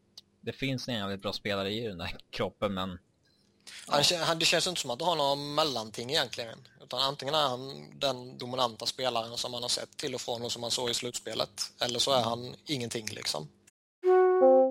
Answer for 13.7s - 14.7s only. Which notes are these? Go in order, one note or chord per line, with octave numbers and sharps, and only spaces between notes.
F#4
C4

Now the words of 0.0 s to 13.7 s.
det finns en jävligt bra spelare i den där kroppen men... Han, han, det känns inte som att du har någon mellanting egentligen. Utan antingen är han den dominanta spelaren som man har sett till och från och som man såg i slutspelet. Eller så är han ingenting liksom.